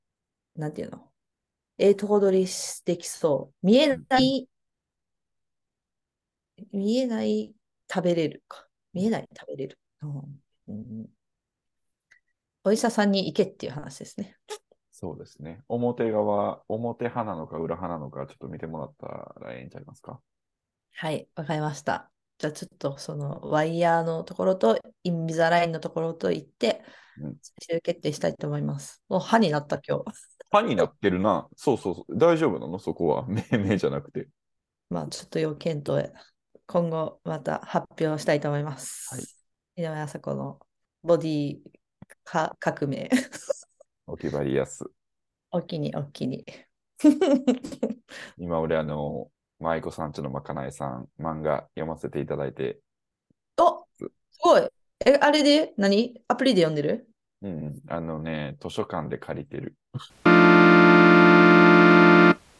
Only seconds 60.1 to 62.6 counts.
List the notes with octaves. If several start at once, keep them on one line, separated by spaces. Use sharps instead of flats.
F3 A3 D4 D#4 F4